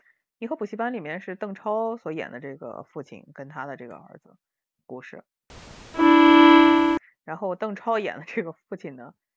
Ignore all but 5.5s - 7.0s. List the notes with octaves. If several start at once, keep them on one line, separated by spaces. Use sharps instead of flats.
D4 E4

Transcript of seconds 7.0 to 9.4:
然后邓超演的这个父亲呢，